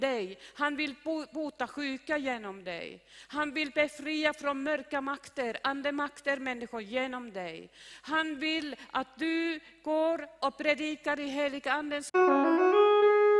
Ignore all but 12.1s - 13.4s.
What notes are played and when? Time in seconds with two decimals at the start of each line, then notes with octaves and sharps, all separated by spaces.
12.14 F#4
12.29 C#4
12.44 E4
12.58 F#4
12.73 G#4
13.02 G#4